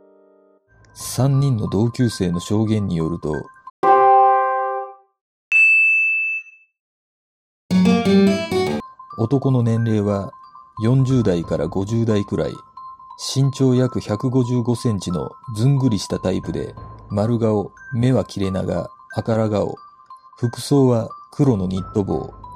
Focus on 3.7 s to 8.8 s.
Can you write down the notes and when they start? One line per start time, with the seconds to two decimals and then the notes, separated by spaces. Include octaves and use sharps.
3.83 G4 C5
5.52 E7
7.71 F#3
7.85 A#3
8.05 G3
8.27 E4
8.51 F#4
8.66 D2